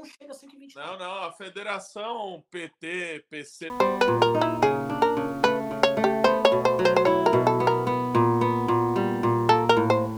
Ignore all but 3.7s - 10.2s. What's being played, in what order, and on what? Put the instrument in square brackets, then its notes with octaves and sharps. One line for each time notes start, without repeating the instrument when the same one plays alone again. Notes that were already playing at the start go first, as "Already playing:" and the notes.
Already playing: [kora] B3
[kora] G3 [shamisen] C5
[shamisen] B4
[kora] A#2
[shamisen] A#4
[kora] D#4
[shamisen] E4
[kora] C#3 [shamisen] G#4
[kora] D4
[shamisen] A#4
[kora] C#3
[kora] A3 [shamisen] B4
[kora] C#3
[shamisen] C#5
[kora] A3
[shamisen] G4
[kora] B3 [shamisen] C5
[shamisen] C#5
[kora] B2
[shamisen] C5
[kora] F#3
[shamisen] C5
C5
[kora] E4 [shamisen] C#5
[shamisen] A#4
[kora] B2
[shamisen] A4
[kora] B3
[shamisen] A#4
[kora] B3
A#2
B3
A#2
G3
A#2
[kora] A#3 [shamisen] A4
[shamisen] A#4
[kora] A2
[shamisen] C5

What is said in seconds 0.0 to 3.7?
chega a 120. Não, não. A federação PT, PC